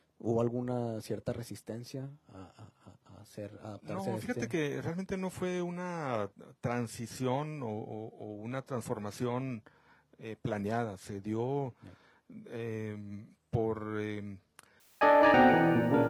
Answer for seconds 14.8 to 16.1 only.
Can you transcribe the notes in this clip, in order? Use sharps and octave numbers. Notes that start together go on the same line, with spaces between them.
D4 A4 D5 D#5 G#5
D#4 D5 G#5 A#5
B2 C4 F#5 G5 A#5
E3
A#2
C#3 D4 A#4